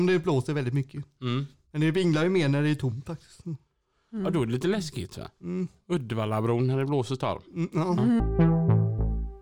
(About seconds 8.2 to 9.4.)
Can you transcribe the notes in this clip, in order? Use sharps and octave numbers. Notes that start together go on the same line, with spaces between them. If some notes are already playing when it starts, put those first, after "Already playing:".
Already playing: A1 G4
E3
A2
A1